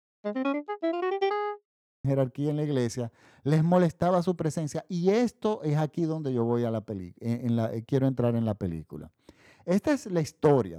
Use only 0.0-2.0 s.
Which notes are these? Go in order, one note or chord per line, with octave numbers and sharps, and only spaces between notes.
G#3
C4
C#4
D4
G#4
E4
F4
F#4
G4
G4
G#4